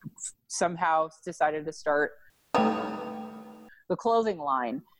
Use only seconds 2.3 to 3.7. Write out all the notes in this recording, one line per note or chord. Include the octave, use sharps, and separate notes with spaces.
D#3 G3 A3 B4 C#5